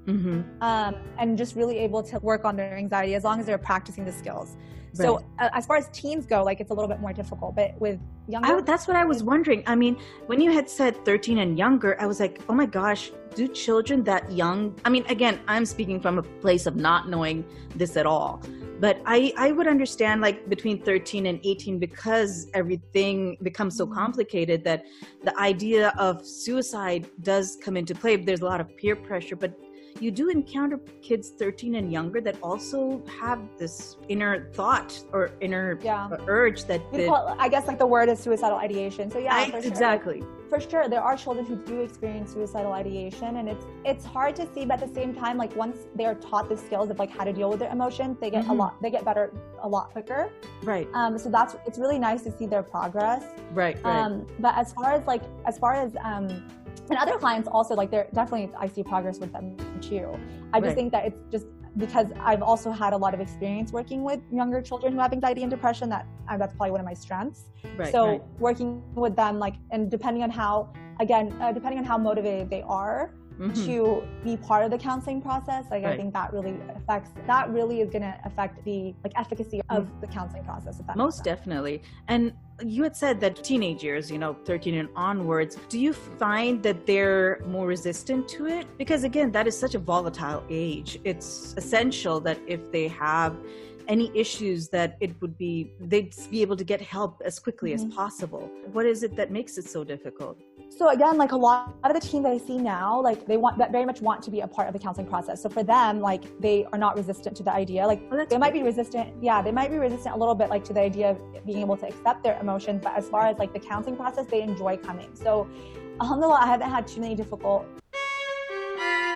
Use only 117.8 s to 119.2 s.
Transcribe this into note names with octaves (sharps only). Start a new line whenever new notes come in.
C#5
G4
F4 B5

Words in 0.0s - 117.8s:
mm-hmm. um, and just really able to work on their anxiety as long as they're practicing the skills. So uh, as far as teens go, like it's a little bit more difficult. But with younger. I, that's what I was wondering. I mean, when you had said 13 and younger, I was like, oh my gosh, do children that young? I mean, again, I'm speaking from a place of not knowing this at all. But I, I would understand like between 13 and 18 because everything becomes so mm-hmm. complicated that the idea of suicide does come into play. There's a lot of peer pressure, but you do encounter kids 13 and younger that also have this inner thought or inner yeah. urge that, that call, I guess like the word is suicidal ideation. So yeah, I, for sure. exactly. For sure, there are children who do experience suicidal ideation, and it's it's hard to see, but at the same time, like once they are taught the skills of like how to deal with their emotions, they get mm-hmm. a lot they get better a lot quicker. Right. Um. So that's it's really nice to see their progress. Right. right. Um. But as far as like as far as um and other clients also like they're definitely I see progress with them too. I just right. think that it's just because I've also had a lot of experience working with younger children who have anxiety and depression. That uh, that's probably one of my strengths. Right, so right. working with them, like, and depending on how, again, uh, depending on how motivated they are, mm-hmm. to be part of the counseling process like right. i think that really affects that really is going to affect the like efficacy of mm-hmm. the counseling process if that most definitely and you had said that teenage years you know 13 and onwards do you find that they're more resistant to it because again that is such a volatile age it's essential that if they have any issues that it would be they'd be able to get help as quickly mm-hmm. as possible what is it that makes it so difficult so again, like a lot of the teens that I see now, like they want that very much want to be a part of the counseling process. So for them, like they are not resistant to the idea. Like well, they might be resistant. Yeah, they might be resistant a little bit, like to the idea of being able to accept their emotions. But as far as like the counseling process, they enjoy coming. So alhamdulillah, I haven't had too many difficult